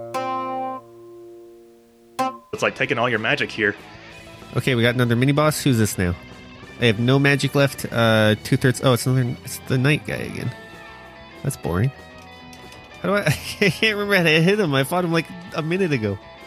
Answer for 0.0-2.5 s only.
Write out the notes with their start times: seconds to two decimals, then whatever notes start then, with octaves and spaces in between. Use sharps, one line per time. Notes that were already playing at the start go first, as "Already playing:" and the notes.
Already playing: A#2
0.14 C4
2.19 C4